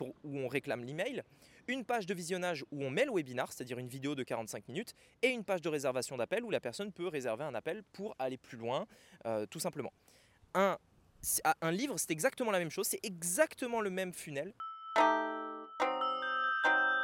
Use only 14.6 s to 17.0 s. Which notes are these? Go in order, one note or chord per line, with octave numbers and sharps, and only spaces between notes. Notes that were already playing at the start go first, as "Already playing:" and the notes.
Already playing: E6
A3 D#4 G4
F#3 C4 D#4 D#6
E6
G6
G6
F#3 C4 D#4 G6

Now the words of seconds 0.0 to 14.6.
où on réclame l'email, une page de visionnage où on met le webinar, c'est-à-dire une vidéo de 45 minutes, et une page de réservation d'appel où la personne peut réserver un appel pour aller plus loin, euh, tout simplement. Un ah, un livre, c'est exactement la même chose, c'est exactement le même funnel.